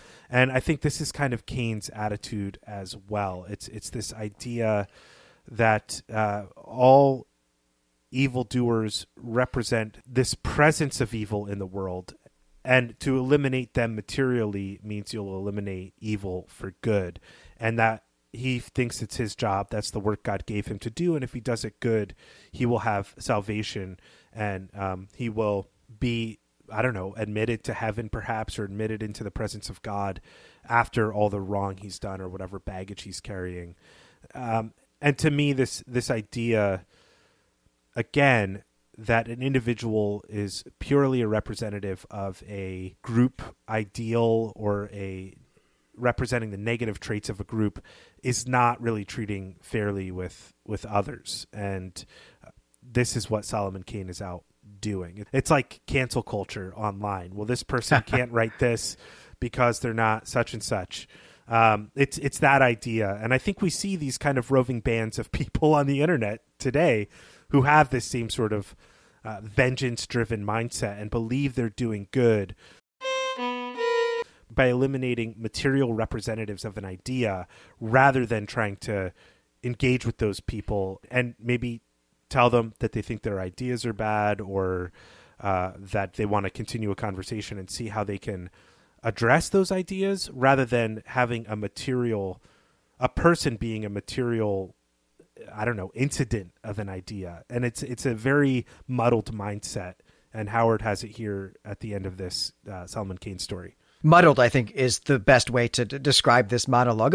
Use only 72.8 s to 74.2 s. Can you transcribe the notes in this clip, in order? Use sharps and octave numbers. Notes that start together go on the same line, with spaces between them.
C5
B3
A#4 B4